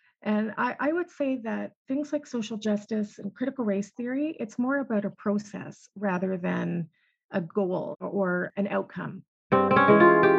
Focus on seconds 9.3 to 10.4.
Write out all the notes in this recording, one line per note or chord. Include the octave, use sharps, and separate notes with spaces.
G2 C4
C4
C#4
E3 G#3
F4
G4